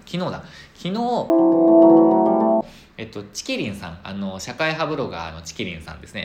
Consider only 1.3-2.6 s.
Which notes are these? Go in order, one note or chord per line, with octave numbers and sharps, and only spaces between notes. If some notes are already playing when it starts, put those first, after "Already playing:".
Already playing: C4 D4 E4
F#3
E3
A3
F#3
E3
F#3
F#3
G3
A3